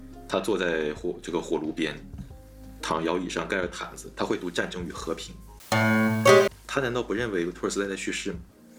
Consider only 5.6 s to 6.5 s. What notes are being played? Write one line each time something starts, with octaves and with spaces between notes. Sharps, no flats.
A2
G#3 G4 C#5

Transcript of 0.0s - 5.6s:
她坐在火这个火炉边，躺摇椅上盖着毯子，她会读《战争与和平》。